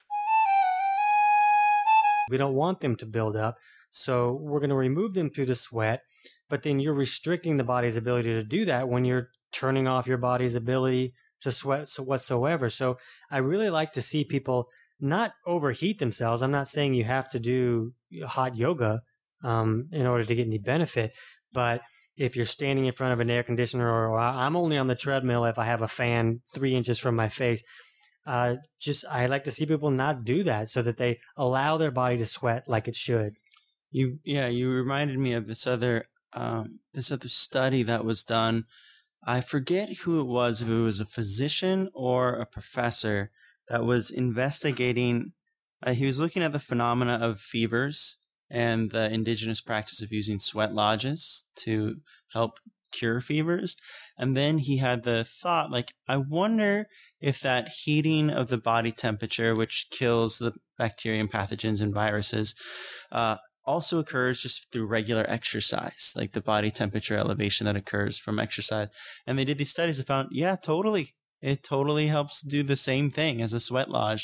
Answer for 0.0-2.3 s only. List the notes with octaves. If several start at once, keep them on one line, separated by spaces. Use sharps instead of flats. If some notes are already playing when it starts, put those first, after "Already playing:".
G#5
A5
G5
F#5
G5
G#5
A5
G#5